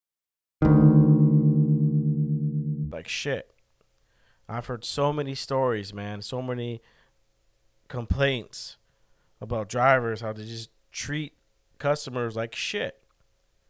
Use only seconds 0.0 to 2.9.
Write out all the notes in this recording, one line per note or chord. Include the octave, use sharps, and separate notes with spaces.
D2 D#3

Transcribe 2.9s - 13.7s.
like shit. I've heard so many stories, man. So many complaints about drivers how they just treat customers like shit.